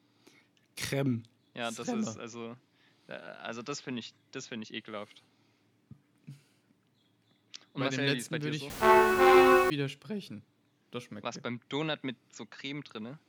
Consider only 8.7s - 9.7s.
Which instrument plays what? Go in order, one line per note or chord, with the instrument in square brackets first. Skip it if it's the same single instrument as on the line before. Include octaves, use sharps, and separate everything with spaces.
[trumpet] A3 [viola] F#4
[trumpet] C4 [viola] F#4